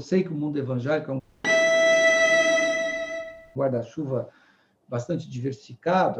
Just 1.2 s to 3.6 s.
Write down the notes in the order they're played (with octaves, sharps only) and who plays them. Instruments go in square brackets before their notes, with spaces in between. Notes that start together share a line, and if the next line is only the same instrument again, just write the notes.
[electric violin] E5 B6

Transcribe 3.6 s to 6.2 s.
guarda-chuva bastante diversificado,